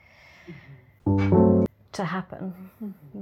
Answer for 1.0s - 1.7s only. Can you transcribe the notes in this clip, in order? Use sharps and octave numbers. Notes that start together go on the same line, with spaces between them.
G2
F#3 A3 C4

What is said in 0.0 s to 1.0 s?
mm-hmm.